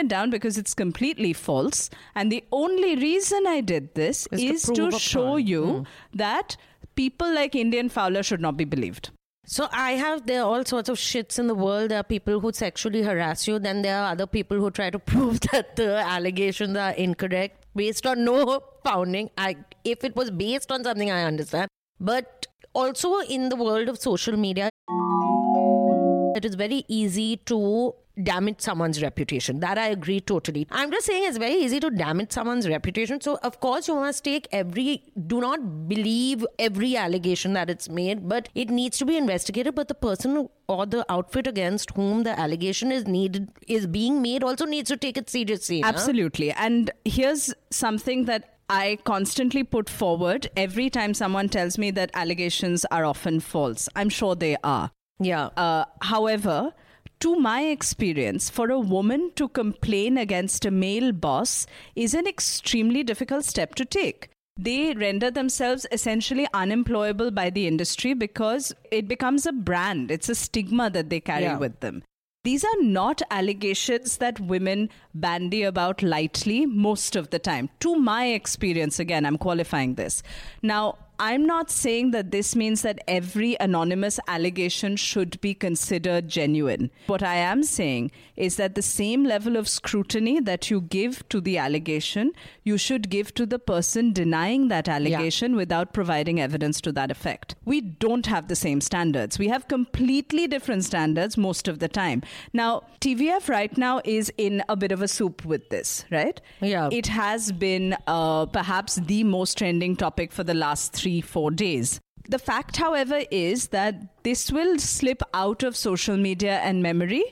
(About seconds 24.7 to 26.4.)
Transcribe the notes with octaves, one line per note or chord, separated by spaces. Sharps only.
F#3 A3 F4 A5 C#6
B5 D6
G#5 B5
G#3 B3 F#4 F5 G#5
F#5
G#3 B3 F#4 C#5 F5
F#3 C#4 F4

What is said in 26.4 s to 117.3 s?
it is very easy to damage someone's reputation. That I agree totally. I'm just saying it's very easy to damage someone's reputation. So, of course, you must take every, do not believe every allegation that it's made, but it needs to be investigated. But the person or the outfit against whom the allegation is needed is being made also needs to take it seriously. Absolutely. And here's something that I constantly put forward every time someone tells me that allegations are often false. I'm sure they are. Yeah. Uh, however, to my experience, for a woman to complain against a male boss is an extremely difficult step to take. They render themselves essentially unemployable by the industry because it becomes a brand. It's a stigma that they carry Yeah. with them. These are not allegations that women bandy about lightly most of the time. To my experience, again, I'm qualifying this. Now, I'm not saying that this means that every anonymous allegation should be considered genuine. What I am saying is that the same level of scrutiny that you give to the allegation, you should give to the person denying that allegation without providing evidence to that effect. We don't have the same standards. We have completely different standards most of the time. Now, TVF right now is in a bit of a soup with this, right? Yeah. It has been uh, perhaps the most trending topic for the last three, four days. The fact, however, is that this will slip out of social media and memory